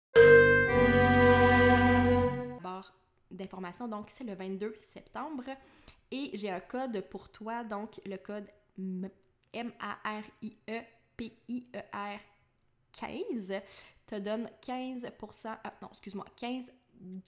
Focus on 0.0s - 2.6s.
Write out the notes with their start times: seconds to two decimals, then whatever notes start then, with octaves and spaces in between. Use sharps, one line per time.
0.16 G1 A#4 C5
0.69 F#1 B3 G4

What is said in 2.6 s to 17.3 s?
barre d'informations. Donc, c'est le 22 septembre. Et j'ai un code pour toi, donc le code M-A-R-I-E-P-I-E-R 15 te donne 15%, ah, non, excuse-moi, 15